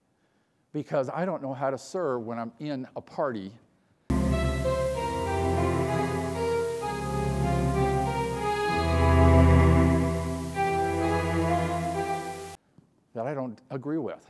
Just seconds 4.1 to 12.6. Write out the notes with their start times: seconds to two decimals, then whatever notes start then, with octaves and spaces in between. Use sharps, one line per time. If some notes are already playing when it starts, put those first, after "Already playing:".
Already playing: C#2 C3 F3
4.32 E5
4.64 C5
4.94 F2 C3 E3 A#4
5.26 G4
5.56 F4
5.87 G#4
6.35 A#4
6.81 C#2 C3 F3 G#4
7.13 G#4
7.43 F4
7.74 G4
8.06 A#4
8.37 G#4
8.69 E2 C3 E3
10.55 F2 E3 G4
11.01 G#4
11.47 F4
11.95 G4